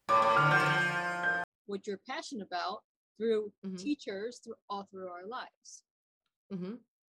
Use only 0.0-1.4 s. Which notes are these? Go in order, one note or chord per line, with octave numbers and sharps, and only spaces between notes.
A2 D6
A2 D6
D3 F6
F3 G6
D3
F3
G6